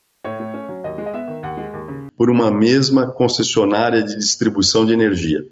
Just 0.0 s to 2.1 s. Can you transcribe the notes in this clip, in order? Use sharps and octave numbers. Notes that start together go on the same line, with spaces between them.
A2 C#5
A3
C#4
F#3
D#2 D#5
G#3
D#5
B3 E5
D#3
D#2 F#5
G#3
D#2
C#3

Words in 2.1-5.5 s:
por uma mesma concessionária de distribuição de energia.